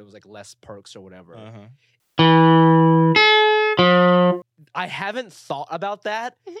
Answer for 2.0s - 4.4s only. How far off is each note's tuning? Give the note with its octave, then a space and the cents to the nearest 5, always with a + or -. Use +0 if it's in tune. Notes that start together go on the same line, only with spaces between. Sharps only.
E3 -20
A4 -45
F3 +40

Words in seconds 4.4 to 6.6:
I haven't thought about that